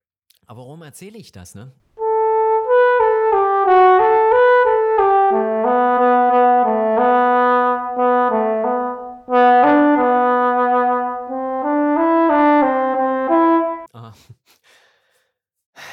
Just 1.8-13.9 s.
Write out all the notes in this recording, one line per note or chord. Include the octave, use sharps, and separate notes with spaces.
A4
B4
A4
G4
F#4
A4
B4
A4
G4
A3
B3
B3
B3
A3
B3
B3
A3
B3
B3
D4
B3
C4
D4
E4
D4
C4
C4
E4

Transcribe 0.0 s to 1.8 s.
Aber warum erzähle ich das, ne?